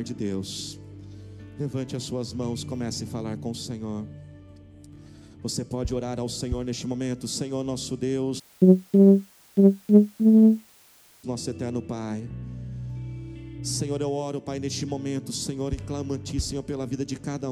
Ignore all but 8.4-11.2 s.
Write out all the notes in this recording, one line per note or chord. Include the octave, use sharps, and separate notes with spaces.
F#3
G3
G3
G#3
A3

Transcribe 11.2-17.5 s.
nosso eterno Pai. Senhor, eu oro, Pai, neste momento, Senhor, e clamo a Ti, Senhor, pela vida de cada